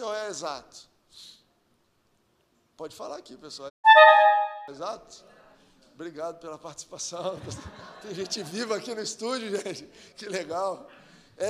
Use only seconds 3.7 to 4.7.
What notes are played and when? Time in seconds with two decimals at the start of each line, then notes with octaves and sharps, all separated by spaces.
3.85 A5
3.96 D#5
4.06 G#5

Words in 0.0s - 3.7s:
ou é exato? Pode falar aqui, pessoal,